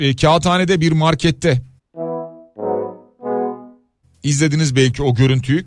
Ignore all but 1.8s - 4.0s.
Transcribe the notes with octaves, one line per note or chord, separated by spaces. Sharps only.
E3 B3 E4
G#2 F#3 B3
B2 G#3 B3